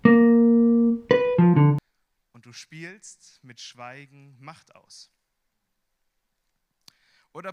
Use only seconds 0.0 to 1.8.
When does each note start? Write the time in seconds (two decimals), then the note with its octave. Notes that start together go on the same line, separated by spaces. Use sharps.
0.05 A#3
1.11 B4
1.38 F3
1.56 D3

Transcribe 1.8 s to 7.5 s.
Und du spielst mit Schweigen Macht aus. Oder